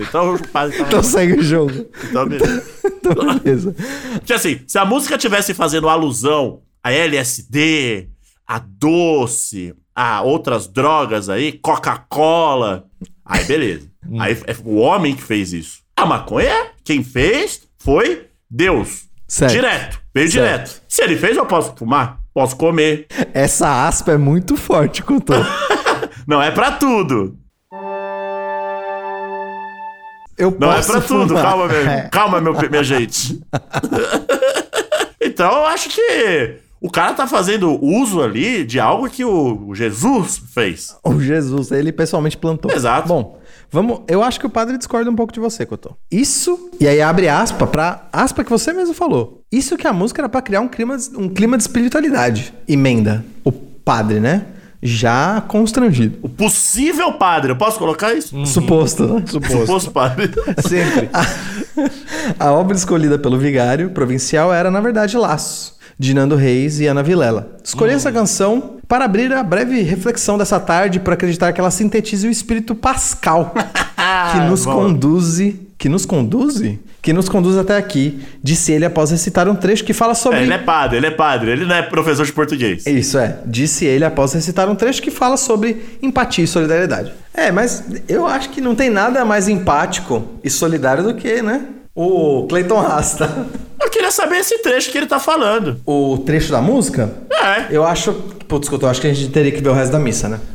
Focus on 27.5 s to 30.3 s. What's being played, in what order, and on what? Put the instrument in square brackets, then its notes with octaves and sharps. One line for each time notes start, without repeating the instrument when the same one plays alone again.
[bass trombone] G3 [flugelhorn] A5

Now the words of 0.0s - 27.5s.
Então o padre tava. Então segue o jogo. Então beleza. Então, beleza. Porque assim, se a música tivesse fazendo alusão a LSD, a doce, a outras drogas aí, Coca-Cola, aí beleza. Aí é o homem que fez isso. A maconha, quem fez foi Deus. Certo. Direto. Veio Certo. direto. Se ele fez, eu posso fumar, posso comer. Essa aspa é muito forte, Couto. Não é pra tudo.